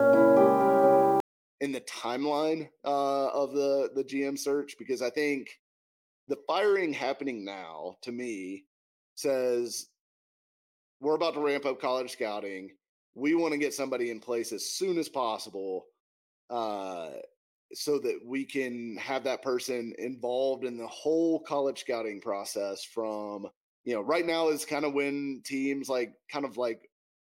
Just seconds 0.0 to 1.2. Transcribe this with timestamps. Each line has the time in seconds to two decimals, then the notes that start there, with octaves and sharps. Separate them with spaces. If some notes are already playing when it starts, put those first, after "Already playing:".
Already playing: A#2 C#4
0.13 C#3 E4
0.36 G#3 G4
0.59 G3 A#4
0.83 C#3